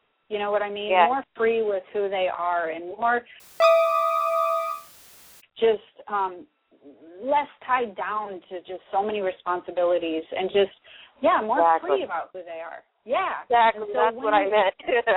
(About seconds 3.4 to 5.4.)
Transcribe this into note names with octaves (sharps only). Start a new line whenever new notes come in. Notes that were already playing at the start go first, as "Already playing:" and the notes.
E5 D6 D#6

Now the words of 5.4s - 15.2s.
just um less tied down to just so many responsibilities and just yeah, more Exactly. free about who they are. Yeah. exactly. So That's what I meant.